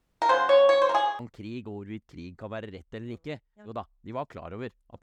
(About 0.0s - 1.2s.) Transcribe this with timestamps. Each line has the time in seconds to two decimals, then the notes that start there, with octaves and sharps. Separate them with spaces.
0.22 A#4
0.29 C#3 F#3 C5
0.49 C#5
0.69 C#5
0.82 C5
0.89 A#4
0.95 G#4